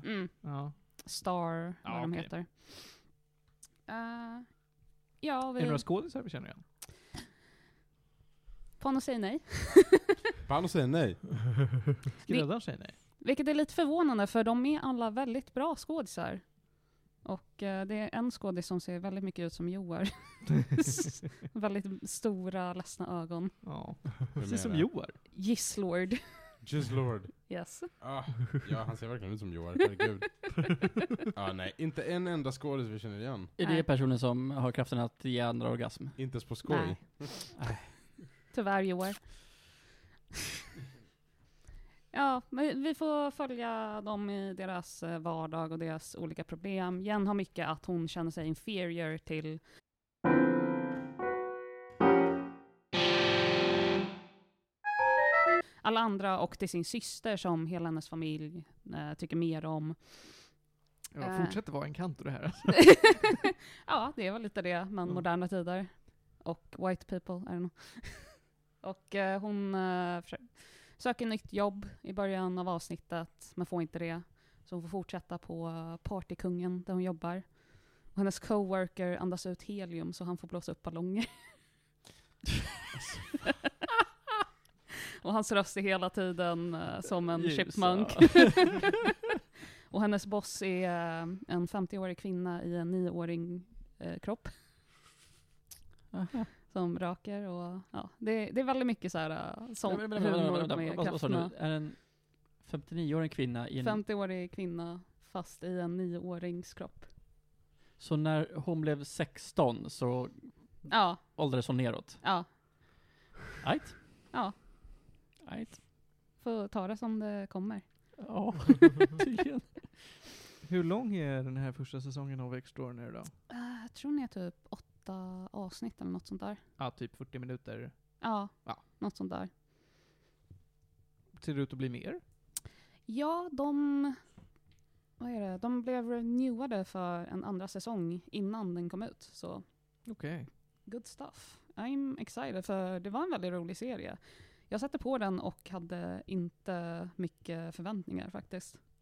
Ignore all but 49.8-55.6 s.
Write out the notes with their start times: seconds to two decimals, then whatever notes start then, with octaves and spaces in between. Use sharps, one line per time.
50.24 A#1 D3 E3 B3 C4 B4
51.19 F#4 B4
52.00 A#1 C#4 G4 A#4 F#5 D#6
52.94 F3 G3
54.85 G#5
54.99 C5 A5 A#5
55.18 D5 A#5
55.33 E5
55.46 F4 E5 A6 C7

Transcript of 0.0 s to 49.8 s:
Mm. Ja. Star, Ja, vad de okej. heter. Uh, ja, Är det vi... några skådisar vi känner igen? Panos säger nej. Panos säger nej. Skräddaren säger nej. Vilket är lite förvånande, för de är alla väldigt bra skådisar. Och eh, det är en skådis som ser väldigt mycket ut som Joar. väldigt stora, ledsna ögon. Ja. Precis som? Joar. Gisslord. Just Lord. Yes. Ah, ja, han ser verkligen ut som Joar, herregud. ah, nej, inte en enda skådis vi känner igen. Är det personen som har kraften att ge andra orgasm? Inte ens på skoj. Nej. Tyvärr Joar. Ja, men vi får följa dem i deras eh, vardag och deras olika problem. Jen har mycket att hon känner sig inferior till